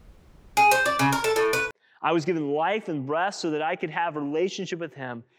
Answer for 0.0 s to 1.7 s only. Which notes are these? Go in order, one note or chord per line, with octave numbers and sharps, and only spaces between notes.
G#4
C5
D5
C#3
A#4
A4
A2
B4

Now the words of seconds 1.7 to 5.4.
I was given life and breath so that I could have relationship with Him.